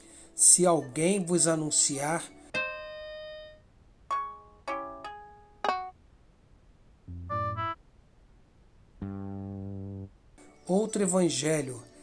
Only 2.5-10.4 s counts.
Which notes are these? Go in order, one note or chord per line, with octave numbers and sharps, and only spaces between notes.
C5 D#5
G#3 C#6
C#4 E4 G4
G#4
F#4 G#4
F2
F#2 A2 D5
E4
G2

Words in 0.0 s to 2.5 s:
Se alguém vos anunciar